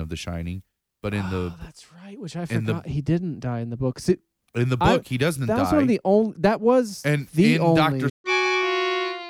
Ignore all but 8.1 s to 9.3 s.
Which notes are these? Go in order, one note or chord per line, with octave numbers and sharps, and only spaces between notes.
F#4 G#5 D6
F4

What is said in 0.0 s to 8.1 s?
of The Shining, but in oh, the that's right. Which I in the- forgot. he didn't die in the book. See, in the I- book he doesn't that was die. one of the only. That was and the in only, Doctor